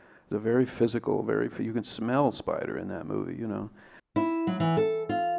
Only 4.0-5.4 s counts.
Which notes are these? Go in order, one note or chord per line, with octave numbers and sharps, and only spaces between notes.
E4
F#3
E3
A4
F4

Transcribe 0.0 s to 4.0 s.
The very physical, very you can smell Spider in that movie, you know.